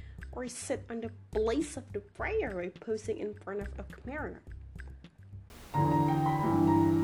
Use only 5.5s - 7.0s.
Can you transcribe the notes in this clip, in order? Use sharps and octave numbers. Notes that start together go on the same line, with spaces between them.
E2 D3 A#5
A#5
G5
B5
G2 E3
A#5